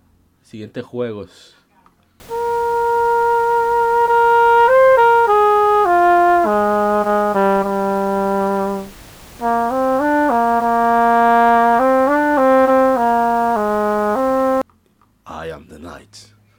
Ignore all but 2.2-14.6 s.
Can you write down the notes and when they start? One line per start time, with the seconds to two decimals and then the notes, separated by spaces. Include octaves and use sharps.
2.31 A#4
4.08 A#4
4.68 C5
4.97 A#4
5.28 G#4
5.86 F4
6.46 G#3
7.05 G#3
7.34 G3
7.64 G3
9.42 A#3
9.71 C4
10.00 D4
10.30 A#3
10.61 A#3
11.79 C4
12.08 D4
12.38 C4
12.67 C4
12.97 A#3
13.56 G#3
14.16 C4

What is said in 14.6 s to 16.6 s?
I am the night.